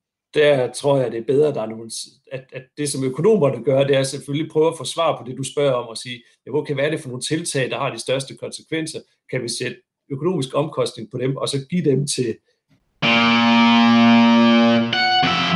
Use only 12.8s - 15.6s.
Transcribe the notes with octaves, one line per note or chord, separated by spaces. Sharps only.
A#2
F#5
F2 E5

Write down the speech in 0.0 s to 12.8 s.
der tror jeg, det er bedre, at, der er nogle, at, at det, som økonomerne gør, det er selvfølgelig prøve at få svar på det, du spørger om, og sige, ja, hvor kan være det for nogle tiltag, der har de største konsekvenser? Kan vi sætte økonomisk omkostning på dem, og så give dem til